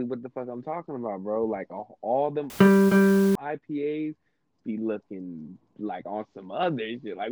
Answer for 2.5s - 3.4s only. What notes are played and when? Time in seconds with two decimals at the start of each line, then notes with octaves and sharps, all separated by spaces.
2.60 G3
2.91 G3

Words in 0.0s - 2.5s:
what the fuck I'm talking about, bro. Like all, all them